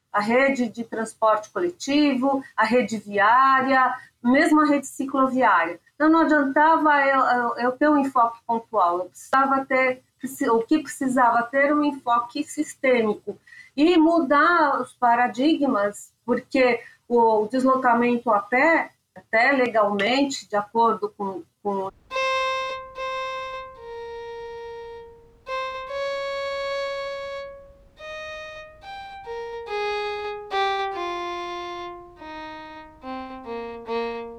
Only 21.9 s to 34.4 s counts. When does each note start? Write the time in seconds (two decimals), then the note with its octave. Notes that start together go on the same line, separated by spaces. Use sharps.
22.12 C5
22.97 C5
23.80 A#4
25.48 C5
25.90 C#5
27.99 D#5
28.83 G5
29.25 A#4
29.68 G#4
30.51 G4
30.93 F4
32.19 D#4
33.03 C4
33.45 A#3
33.87 A#3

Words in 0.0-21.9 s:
a rede de transporte coletivo, a rede viária, mesmo a rede cicloviária. Então, não adiantava eu, eu, ter um enfoque pontual, eu precisava ter, o que precisava ter um enfoque sistêmico, e mudar os paradigmas, porque o deslocamento a pé, até legalmente, de acordo com, com